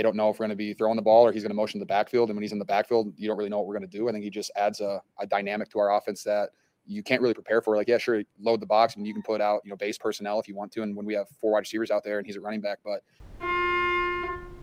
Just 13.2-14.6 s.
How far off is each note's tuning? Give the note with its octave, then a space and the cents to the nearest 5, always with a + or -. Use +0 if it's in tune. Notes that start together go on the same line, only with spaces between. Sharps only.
F4 +25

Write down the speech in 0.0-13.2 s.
they don't know if we're going to be throwing the ball or he's going to motion the backfield. And when he's in the backfield, you don't really know what we're going to do. I think he just adds a, a dynamic to our offense that you can't really prepare for. Like, yeah, sure, load the box and you can put out you know base personnel if you want to. And when we have four wide receivers out there and he's a running back, but